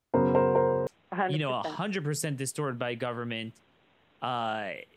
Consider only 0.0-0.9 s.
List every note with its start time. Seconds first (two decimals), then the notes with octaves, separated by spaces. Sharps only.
0.14 F#2 C#3 F#3 B3 A#4 C5
0.35 A#4 C5
0.55 A#4 C5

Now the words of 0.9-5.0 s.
100%. You know, hundred percent distorted by government. Uh,